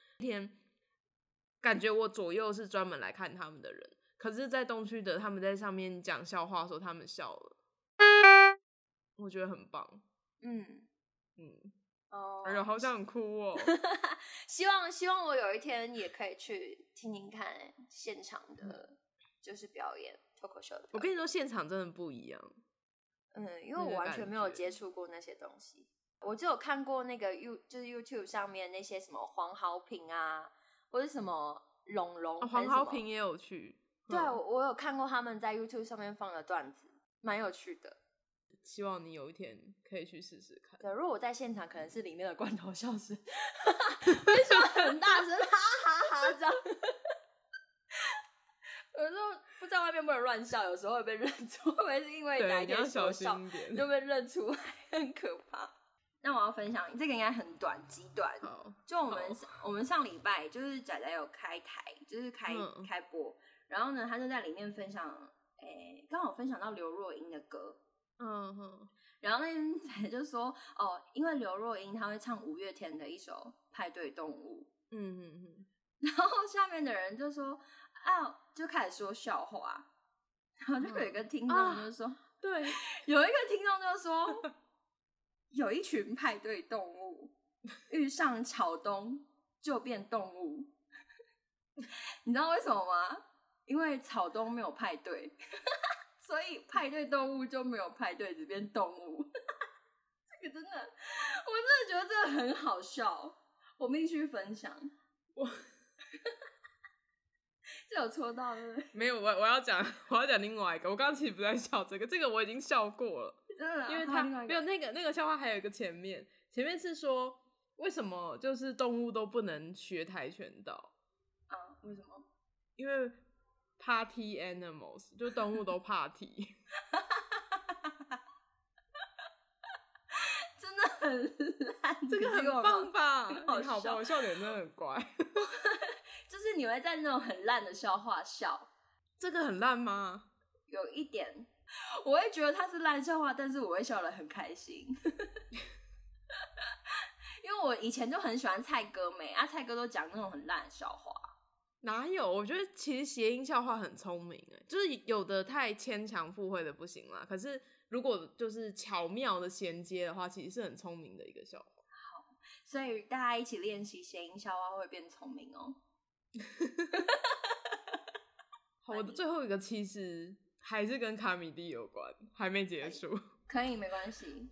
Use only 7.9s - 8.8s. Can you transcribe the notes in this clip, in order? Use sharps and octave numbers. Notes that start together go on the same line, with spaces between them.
G#4
G4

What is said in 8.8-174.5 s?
我觉得很棒。嗯嗯哦，哎呦，好想哭哦！希望希望我有一天也可以去听听看现场的。就是表演脱口秀的，我跟你说，现场真的不一样。嗯，因为我完全没有接触过那些东西，我只有看过那个 You，就是 YouTube 上面那些什么黄豪平啊，或者什么龙龙，黄豪平也有去。对，我有看过他们在 YouTube 上面放的段子，蛮有趣的。希望你有一天可以去试试看。对，如果我在现场，可能是里面的罐头笑声，为什么很大声？哈哈哈这样。有时候不在外面不能乱笑，有时候会被认出，会不会是因为哪一天说笑就被认出来，很可怕。那我要分享这个应该很短，极短。就我们我们上礼拜就是仔仔有开台，就是开开播，然后呢，他就在里面分享，诶，刚好分享到刘若英的歌，嗯哼。然后那天仔就说，哦，因为刘若英她会唱五月天的一首《派对动物》，嗯哼哼。然后下面的人就说。啊，就开始说笑话，然后就有一个听众就说：“对，有一个听众就说，有一群派对动物遇上草东就变动物，你知道为什么吗？因为草东没有派对，所以派对动物就没有派对，只变动物。这个真的，我真的觉得这个很好笑，我必须分享我。”这有戳到对不对？没有，我我要讲， 我要讲另外一个。我刚刚其实不在笑这个，这个我已经笑过了，真的，因为他没有那个那个笑话，还有一个前面，前面是说为什么就是动物都不能学跆拳道啊？为什么？因为 party animals 就动物都怕踢，真的很烂，这个很棒吧？你好吧，我笑点真的很怪。就是你会在那种很烂的笑话笑，这个很烂吗？有一点，我会觉得它是烂笑话，但是我会笑得很开心，因为我以前就很喜欢蔡哥美啊，蔡哥都讲那种很烂的笑话，哪有？我觉得其实谐音笑话很聪明哎，就是有的太牵强附会的不行啦。可是如果就是巧妙的衔接的话，其实是很聪明的一个笑话。好，所以大家一起练习谐音笑话会变聪明哦。好，我的最后一个其实还是跟卡米蒂有关，还没结束。可以，没关系。